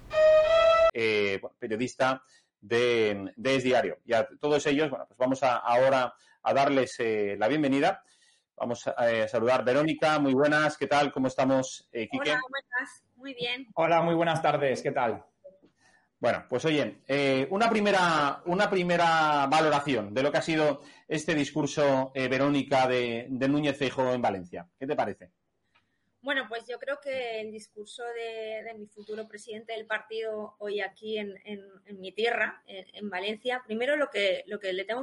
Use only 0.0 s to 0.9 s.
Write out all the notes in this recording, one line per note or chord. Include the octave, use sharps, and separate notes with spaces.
D#5
E5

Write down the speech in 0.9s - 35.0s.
eh, periodista de, de, Es Diario. Y a todos ellos, bueno, pues vamos a, ahora a darles eh, la bienvenida. Vamos a, a, saludar Verónica, muy buenas, ¿qué tal? ¿Cómo estamos, eh, Quique? Hola, ¿cómo estás? Muy bien. Hola, muy buenas tardes, ¿qué tal? Bueno, pues oye, eh, una primera, una primera valoración de lo que ha sido este discurso, eh, Verónica, de, de Núñez Feijóo en Valencia. ¿Qué te parece? Bueno, pues yo creo que el discurso de, de mi futuro presidente del partido hoy aquí en, en, mi tierra, en, en, Valencia, primero lo que, lo que le tengo